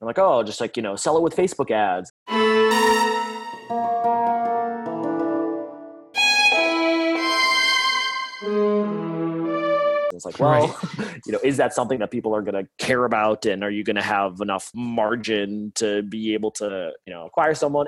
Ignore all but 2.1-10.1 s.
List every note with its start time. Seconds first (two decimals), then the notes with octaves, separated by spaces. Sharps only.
2.28 A3 A4 B5 E6
2.71 B3 A#5
3.53 C#6
3.70 A#3
3.84 C#6
4.04 A#3
4.27 F#5
4.45 A4
4.86 E3
5.03 D4
5.19 E3
6.16 G#5
6.55 E4
7.19 C6 G6
8.44 G#3
8.89 E3
9.49 D5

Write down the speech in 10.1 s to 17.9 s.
And it's like well right. you know is that something that people are going to care about? And are you going to have enough margin to be able to you know acquire someone?